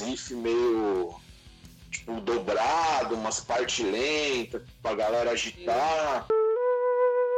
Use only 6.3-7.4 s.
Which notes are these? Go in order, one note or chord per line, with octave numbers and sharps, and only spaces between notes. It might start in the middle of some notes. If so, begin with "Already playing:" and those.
Already playing: A4
B4